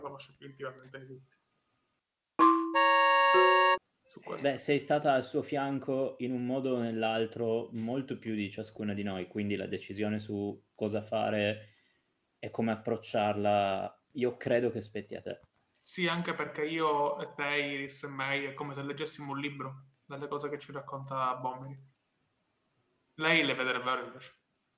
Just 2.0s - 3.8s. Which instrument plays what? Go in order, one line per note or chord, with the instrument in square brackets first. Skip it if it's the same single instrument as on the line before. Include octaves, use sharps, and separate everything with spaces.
[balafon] E4 C6 D6
[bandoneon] C#5 A#5
[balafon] F#4 C5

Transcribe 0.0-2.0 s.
conosce più intimamente di tutti.